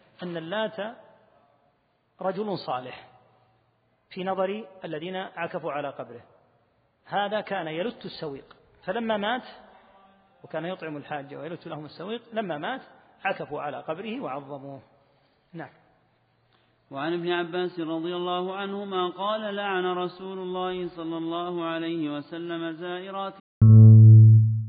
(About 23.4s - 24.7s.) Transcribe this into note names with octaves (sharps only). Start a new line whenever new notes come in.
A2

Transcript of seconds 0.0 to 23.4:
أن اللات رجل صالح في نظر الذين عكفوا على قبره. هذا كان يلت السويق. فلما مات وكان يطعم الحاج ويلت لهم السويق لما مات عكفوا على قبره وعظموه. نعم. وعن ابن عباس رضي الله عنهما قال لعن رسول الله صلى الله عليه وسلم زائرات